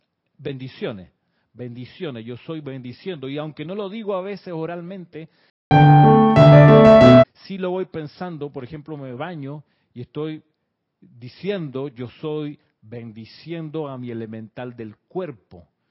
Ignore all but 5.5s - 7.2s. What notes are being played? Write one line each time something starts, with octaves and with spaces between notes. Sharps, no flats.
D3 G5
A3
D3 E5
D5
A3 E5
E5
B2 E5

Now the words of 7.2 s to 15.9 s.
sí lo voy pensando. Por ejemplo, me baño y estoy diciendo yo soy bendiciendo a mi elemental del cuerpo